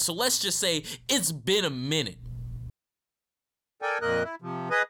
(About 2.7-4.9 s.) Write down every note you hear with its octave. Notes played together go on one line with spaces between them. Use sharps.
A4 A#4 D5 G5 G#5
F2 A#2 A#3 A#4 D#5 F#6
E4
C3 F3
G#4 B4 D#5 D#6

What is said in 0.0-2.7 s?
So let's just say it's been a minute.